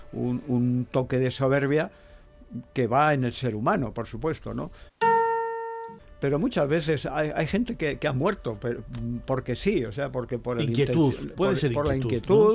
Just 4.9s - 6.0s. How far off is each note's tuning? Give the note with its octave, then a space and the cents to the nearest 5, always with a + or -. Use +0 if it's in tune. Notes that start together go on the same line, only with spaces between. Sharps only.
A#4 -35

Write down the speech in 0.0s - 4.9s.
un, un toque de soberbia que va en el ser humano, por supuesto, ¿no?